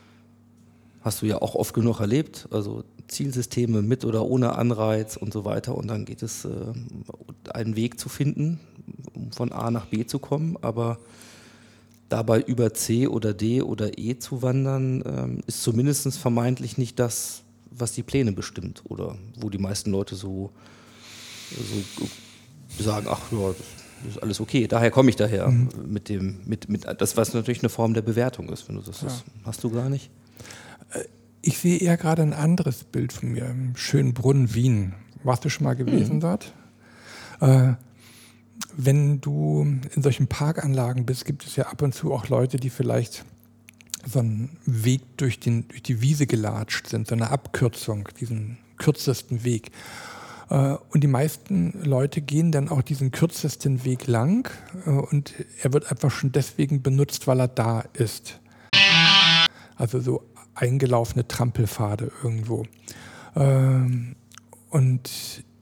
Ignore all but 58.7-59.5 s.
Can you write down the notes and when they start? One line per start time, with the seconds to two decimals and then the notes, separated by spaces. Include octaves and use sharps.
58.74 G3
58.89 E3
59.05 G3
59.20 E3